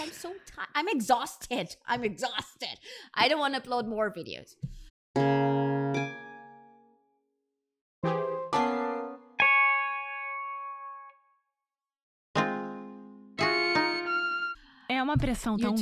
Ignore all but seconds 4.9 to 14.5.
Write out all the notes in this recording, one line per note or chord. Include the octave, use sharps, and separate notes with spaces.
C#3 A#3
G#5 D6
E3 G4 G#4 C5
A#3 B3 C#4 B4 A5 D6 C7
C#5 G#5
G#3 C4 F4
F4 F#4 G#4 E5 C#7
D#4
F6